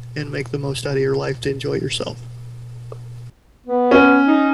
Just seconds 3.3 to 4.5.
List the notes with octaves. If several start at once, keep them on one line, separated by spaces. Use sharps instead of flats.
B3
C#4
D#4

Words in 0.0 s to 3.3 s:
and make the most out of your life to enjoy yourself.